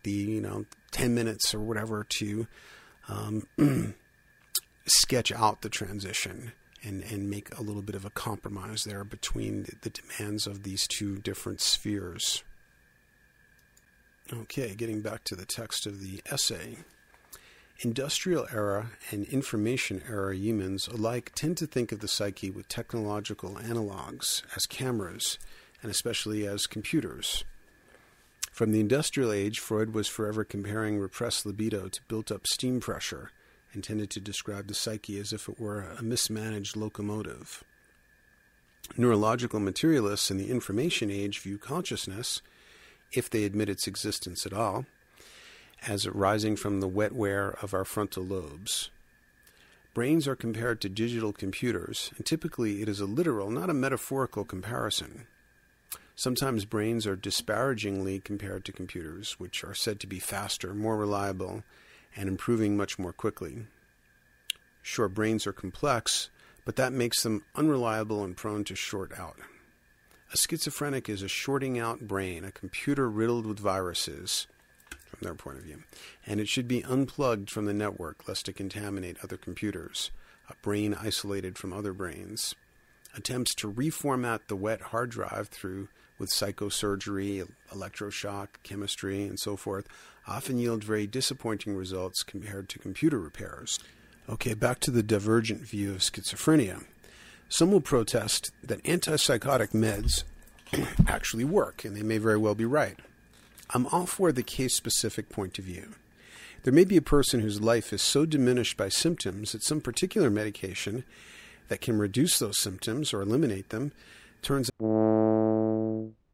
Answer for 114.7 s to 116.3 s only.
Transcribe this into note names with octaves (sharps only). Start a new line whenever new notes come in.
A2